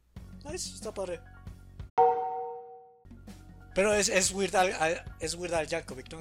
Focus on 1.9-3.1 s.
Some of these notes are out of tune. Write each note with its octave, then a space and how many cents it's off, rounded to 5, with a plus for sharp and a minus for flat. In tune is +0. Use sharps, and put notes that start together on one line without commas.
A#4 +25 F#5 +40 A#5 -30